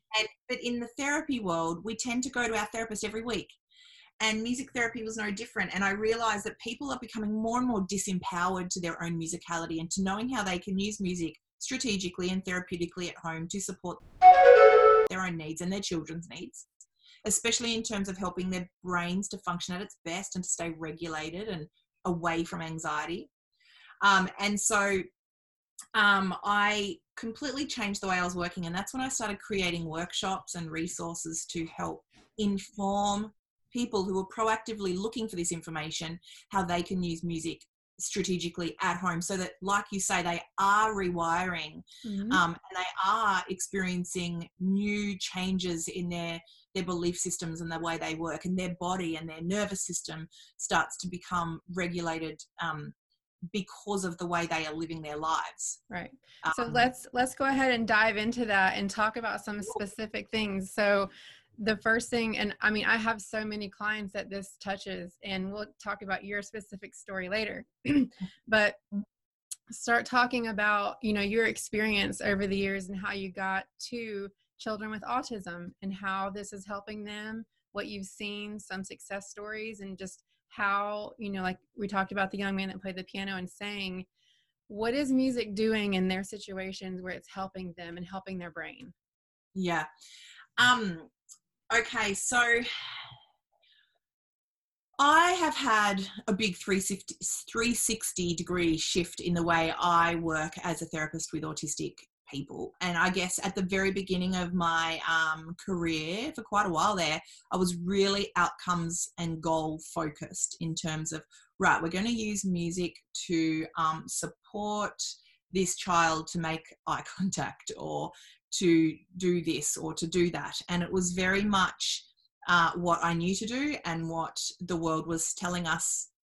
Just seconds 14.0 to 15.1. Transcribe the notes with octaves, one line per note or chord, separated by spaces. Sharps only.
F#5
C#5
B4
A4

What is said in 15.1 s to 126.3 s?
their own needs and their children's needs, especially in terms of helping their brains to function at its best and to stay regulated and away from anxiety. Um, and so um, I completely changed the way I was working, and that's when I started creating workshops and resources to help inform people who are proactively looking for this information how they can use music strategically at home so that like you say they are rewiring mm-hmm. um, and they are experiencing new changes in their their belief systems and the way they work and their body and their nervous system starts to become regulated um, because of the way they are living their lives. Right. So um, let's let's go ahead and dive into that and talk about some specific things. So the first thing and i mean i have so many clients that this touches and we'll talk about your specific story later. But start talking about you know your experience over the years and how you got to children with autism and how this is helping them what you've seen some success stories and just how you know like we talked about the young man that played the piano and sang what is music doing in their situations where it's helping them and helping their brain? Yeah. Um Okay, so I have had a big 360, 360 degree shift in the way I work as a therapist with autistic people. And I guess at the very beginning of my um, career, for quite a while there, I was really outcomes and goal focused in terms of, right, we're going to use music to um, support this child to make eye contact or to do this or to do that. And it was very much uh, what I knew to do and what the world was telling us